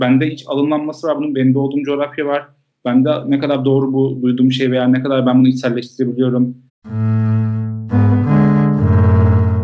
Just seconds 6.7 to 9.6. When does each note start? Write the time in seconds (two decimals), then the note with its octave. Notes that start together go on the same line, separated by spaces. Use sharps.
6.88 A2
7.90 G#2 B3
8.25 D3 G#3
8.76 F#2 A2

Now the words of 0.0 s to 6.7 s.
bende hiç alınlanması var, bunun bende olduğum coğrafya var, bende ne kadar doğru bu duyduğum şey veya ne kadar ben bunu içselleştirebiliyorum